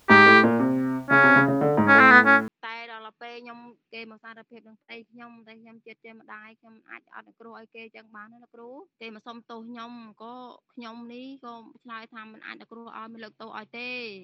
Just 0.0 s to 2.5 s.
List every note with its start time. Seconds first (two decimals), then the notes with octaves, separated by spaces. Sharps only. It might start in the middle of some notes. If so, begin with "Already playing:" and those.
0.10 G#2 G4
0.26 A2
0.43 A#2
0.59 C3
1.11 C#3 C#4
1.23 C3
1.36 C#3
1.48 C#3
1.61 D3
1.77 G#2
1.88 C#4
1.94 A2
2.00 C4
2.11 B3
2.26 C#4